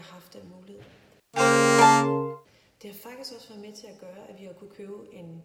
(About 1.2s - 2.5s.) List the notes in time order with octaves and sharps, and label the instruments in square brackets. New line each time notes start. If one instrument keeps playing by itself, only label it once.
[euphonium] C#3 [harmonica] A#3 [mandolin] G4 C5
[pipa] A#4 A5 [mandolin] F5 C6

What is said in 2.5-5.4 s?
Det har faktisk også været med til at gøre, at vi har kunne købe en